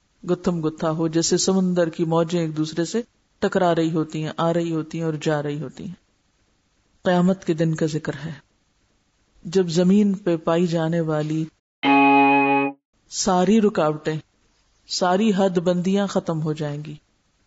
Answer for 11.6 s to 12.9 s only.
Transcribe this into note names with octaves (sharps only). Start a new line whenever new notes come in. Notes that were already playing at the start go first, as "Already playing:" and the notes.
C#3 G#5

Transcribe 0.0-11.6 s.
گتھم گتھا ہو، جیسے سمندر کی موجیں ایک دوسرے سے ٹکرا رہی ہوتی ہیں، آ رہی ہوتی ہیں اور جا رہی ہوتی ہیں۔ قیامت کے دن کا ذکر ہے۔ جب زمین پہ پائی جانے والی